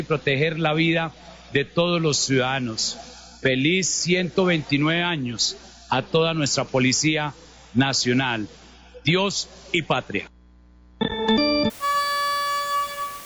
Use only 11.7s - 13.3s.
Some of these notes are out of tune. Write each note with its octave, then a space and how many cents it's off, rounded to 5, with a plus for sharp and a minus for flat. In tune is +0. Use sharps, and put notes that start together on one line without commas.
D5 -45